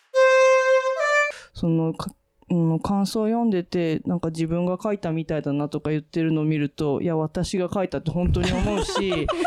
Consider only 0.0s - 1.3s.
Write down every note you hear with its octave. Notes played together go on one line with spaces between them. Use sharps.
C5
E5
D5